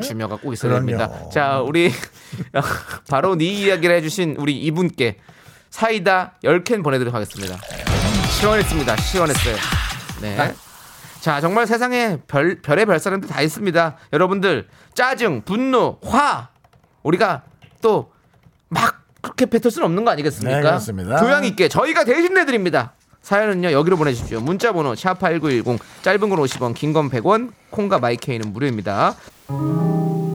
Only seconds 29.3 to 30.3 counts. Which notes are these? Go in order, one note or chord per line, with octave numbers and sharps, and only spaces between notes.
C#3
D#4
E3
G3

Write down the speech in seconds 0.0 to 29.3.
주며 갖고 있어야 그럼요. 됩니다. 자, 우리 바로 네 이야기를 해주신 우리 이분께 사이다 10캔 보내드리도록 하겠습니다. 시원했습니다. 시원했어요. 네. 자, 정말 세상에 별, 별의 별 사람들 다 있습니다. 여러분들, 짜증, 분노, 화, 우리가 또 막 그렇게 뱉을 수는 없는 거 아니겠습니까? 네, 그렇습니다. 교양 있게 저희가 대신 내드립니다. 사연은요, 여기로 보내주십시오. 문자번호, 샵8910, 짧은 건 50원, 긴 건 100원, 콩과 마이케이는 무료입니다.